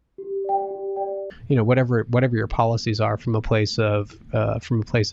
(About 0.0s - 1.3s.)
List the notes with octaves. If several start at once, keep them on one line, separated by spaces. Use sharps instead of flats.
G4
D5 G5
G4
D5 G5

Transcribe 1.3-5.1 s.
you know whatever whatever your policies are from a place of uh, from a place